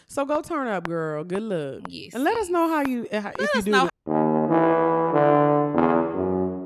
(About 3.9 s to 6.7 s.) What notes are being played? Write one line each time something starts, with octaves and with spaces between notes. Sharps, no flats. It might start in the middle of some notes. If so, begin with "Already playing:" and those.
D#2
E3
D3
E2
F#2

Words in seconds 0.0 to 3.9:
So go turn up, girl. Good luck. Yes, and let us know how you how, if you us do know it.